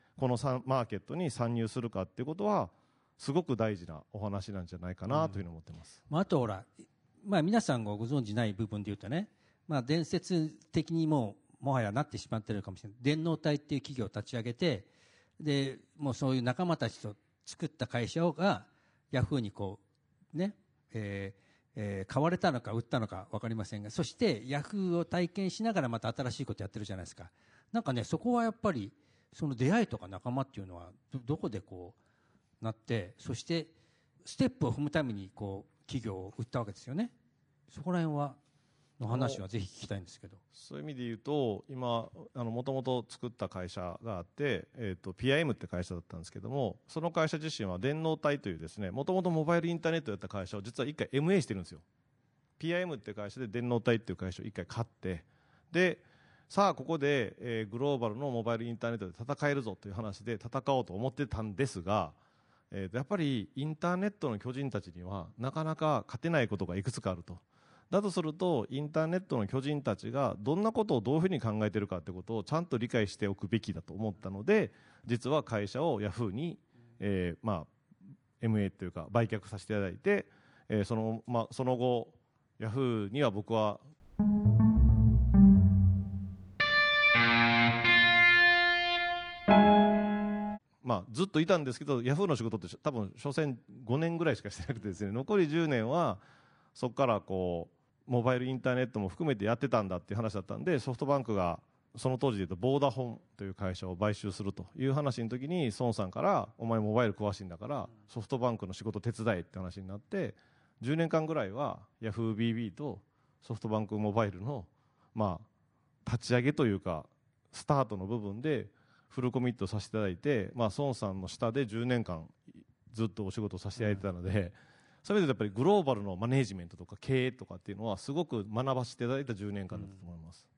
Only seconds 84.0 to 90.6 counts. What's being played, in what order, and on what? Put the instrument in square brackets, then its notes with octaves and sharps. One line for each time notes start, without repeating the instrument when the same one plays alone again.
[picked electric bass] G#3
A2
A3
C2
A2
B1
G3
F#2
[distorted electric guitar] D5
A#2
F4
[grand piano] G#3 E5 G#5